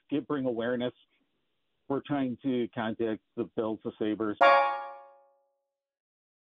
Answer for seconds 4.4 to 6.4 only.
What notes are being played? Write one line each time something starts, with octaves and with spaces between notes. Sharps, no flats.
C#5 F5 G#5 A#5 C#6 D6